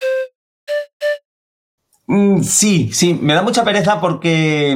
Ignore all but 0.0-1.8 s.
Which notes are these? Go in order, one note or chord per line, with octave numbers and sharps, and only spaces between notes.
C5
D5
D5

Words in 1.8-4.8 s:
Mm, sí, sí, me da mucha pereza porque.